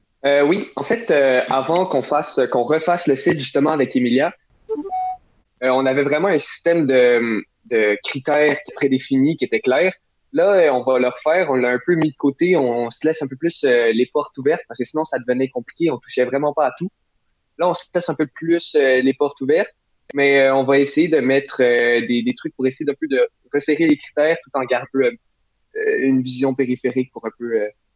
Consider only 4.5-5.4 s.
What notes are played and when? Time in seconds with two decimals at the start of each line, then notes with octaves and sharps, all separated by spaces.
4.69 A4
4.76 D4
4.83 G4
4.91 F#5